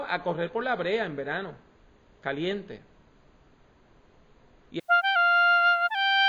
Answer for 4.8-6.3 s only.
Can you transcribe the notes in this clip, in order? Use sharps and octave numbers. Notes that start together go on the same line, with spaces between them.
F5
G5
F5
A5
G5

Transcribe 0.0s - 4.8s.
a correr por la brea en verano, caliente. Y